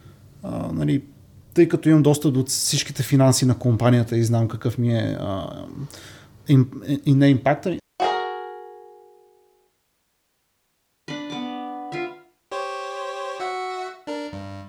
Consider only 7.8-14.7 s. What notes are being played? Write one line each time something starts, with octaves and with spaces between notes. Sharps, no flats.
F#4 G#4 A#4
D4 B4
B3 D6
F4 E5
G4 C5 C#5
F#4 E5 F#5
D4 A#4
G2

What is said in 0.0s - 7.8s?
а, нали, тъй като имам доста до всичките финанси на компанията и знам какъв ми е а, и не импакта.